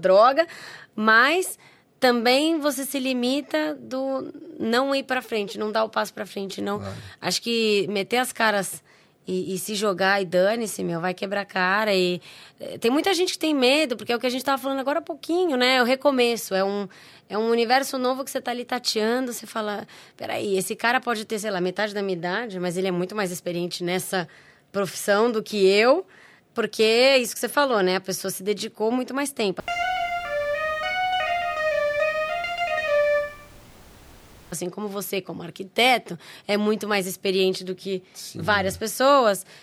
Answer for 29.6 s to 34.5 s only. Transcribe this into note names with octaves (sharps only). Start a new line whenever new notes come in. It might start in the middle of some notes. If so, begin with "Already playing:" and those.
F5
F#5
F5
D5
D#5
F#5
F#5
D#5
F5
D#5
D#5
D5
D#5
F5
F5
F5
D#5
D#5
D5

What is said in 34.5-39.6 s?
Assim como você, como arquiteto, é muito mais experiente do que Sim. várias pessoas.